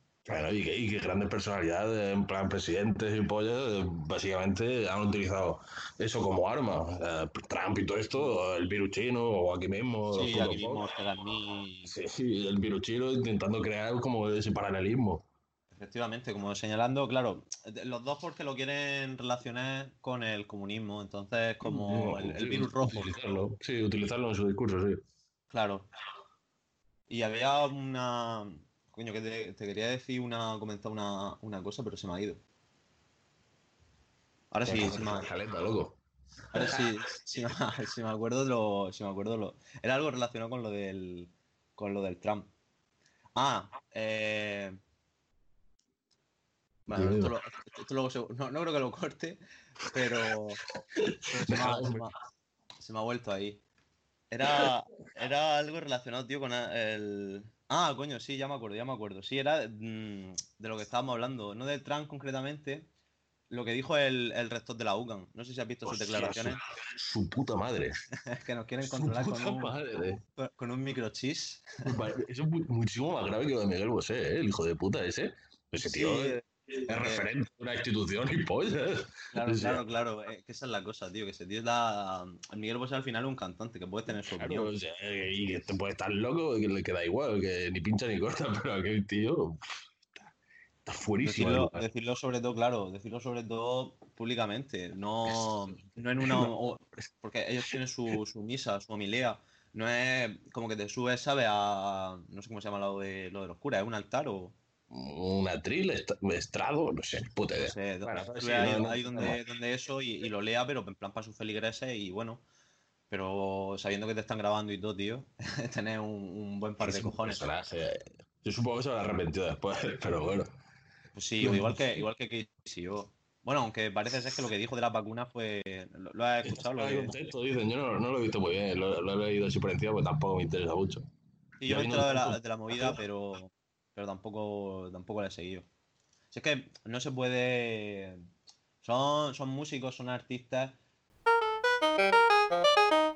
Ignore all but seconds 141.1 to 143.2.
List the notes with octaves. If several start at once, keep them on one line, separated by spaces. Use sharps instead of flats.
A#4
A4
B4
D#4
G3
A#4
G#4
F3
D5
G#4
D#4